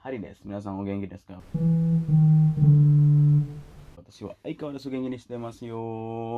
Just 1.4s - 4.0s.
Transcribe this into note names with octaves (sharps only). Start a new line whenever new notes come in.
E3
D#3
D#3
D3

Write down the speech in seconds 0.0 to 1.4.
Hari desu. Minasan o genki desu ka?